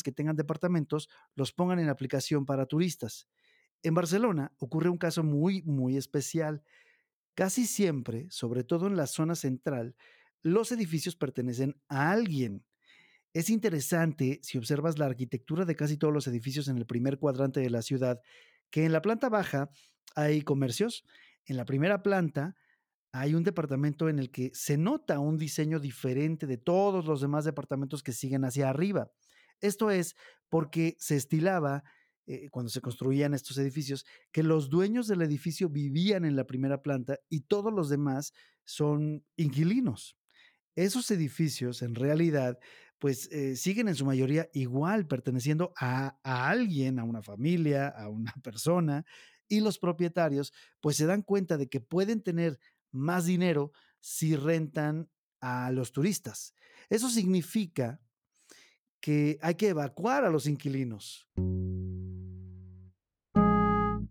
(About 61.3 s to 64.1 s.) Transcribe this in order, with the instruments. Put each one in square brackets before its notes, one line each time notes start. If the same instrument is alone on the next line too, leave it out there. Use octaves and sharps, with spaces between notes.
[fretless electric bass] F#2
[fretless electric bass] A1 F3 G#3 [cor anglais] G#4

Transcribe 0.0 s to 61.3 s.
que tengan departamentos los pongan en aplicación para turistas. En Barcelona ocurre un caso muy, muy especial. Casi siempre, sobre todo en la zona central, los edificios pertenecen a alguien. Es interesante, si observas la arquitectura de casi todos los edificios en el primer cuadrante de la ciudad, que en la planta baja hay comercios, en la primera planta hay un departamento en el que se nota un diseño diferente de todos los demás departamentos que siguen hacia arriba. Esto es porque se estilaba, eh, cuando se construían estos edificios, que los dueños del edificio vivían en la primera planta y todos los demás son inquilinos esos edificios en realidad pues eh, siguen en su mayoría igual perteneciendo a, a, alguien, a una familia, a una persona, y los propietarios pues se dan cuenta de que pueden tener más dinero si rentan a los turistas. Eso significa que hay que evacuar a los inquilinos.